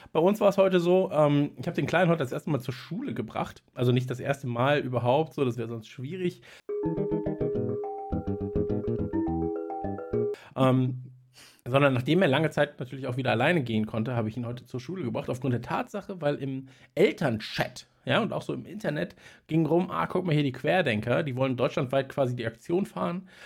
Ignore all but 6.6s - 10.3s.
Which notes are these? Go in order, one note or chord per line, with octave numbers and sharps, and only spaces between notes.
G#4
E3 D#4
D#3 G3 G#4
E3 G#3 D#4
D#3 G3 D#5
B2 D#3 G#4
G#2 B2 B4
G#4
G5
G5
E2 G#2 B4
G2 G#4
G2 G#4
E2 G#2 G#4
G#2 B2 B4
A#2 G#4
E2 G#2 B4
G2 E4
E2 G5
G#4
B4
G5
G2 D#5
B4
A#2 G#4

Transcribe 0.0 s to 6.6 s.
Bei uns war es heute so, ähm, ich habe den Kleinen heute das erste Mal zur Schule gebracht. Also nicht das erste Mal überhaupt, so, das wäre sonst schwierig.